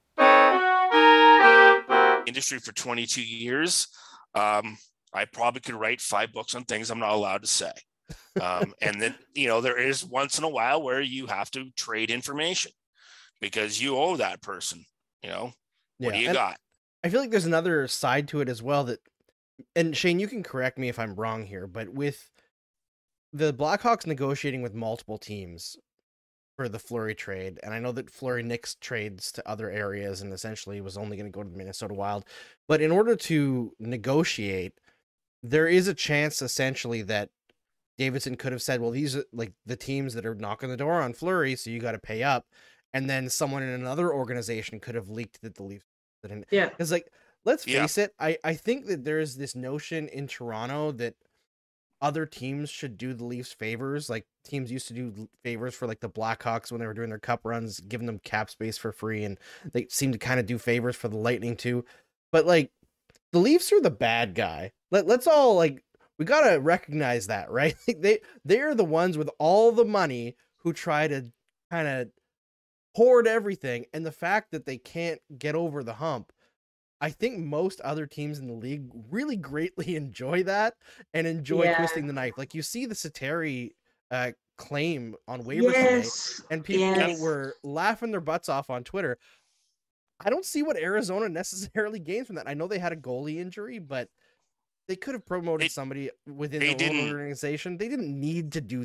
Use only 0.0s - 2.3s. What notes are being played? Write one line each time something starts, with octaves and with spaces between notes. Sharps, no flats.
C4 D#4 A4 B4 C#5
F#4
D#4 A#4 G#5 A#5
A#3 C4 G4
A#3 C4 E4 F#4 G4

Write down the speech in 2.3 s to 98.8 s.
industry for 22 years, um, I probably could write five books on things I'm not allowed to say. Um, and then, you know, there is once in a while where you have to trade information because you owe that person, you know, what do you got? I feel like there's another side to it as well that, and Shane, you can correct me if I'm wrong here, but with the Blackhawks negotiating with multiple teams for the Fleury trade, and I know that Fleury nixed trades to other areas and essentially was only going to go to the Minnesota Wild, but in order to negotiate, there is a chance essentially that Davidson could have said, well, these are like the teams that are knocking the door on Fleury, so you got to pay up. And then someone in another organization could have leaked that the Leafs didn't Yeah. because like let's Yeah. face it i i think that there's this notion in toronto that other teams should do the leafs favors. Like teams used to do favors for like the blackhawks when they were doing their cup runs giving them cap space for free and they seem to kind of do favors for the lightning too. But like the leafs are the bad guy. Let, let's all like we gotta recognize that right? Like, they they're the ones with all the money who try to kind of hoard everything and the fact that they can't get over the hump i think most other teams in the league really greatly enjoy that and enjoy Yeah. twisting the knife like you see the sateri uh claim on waivers today Yes. and people Yes. were laughing their butts off on twitter i don't see what arizona necessarily gains from that i know they had a goalie injury but they could have promoted They- somebody within the organization they didn't need to do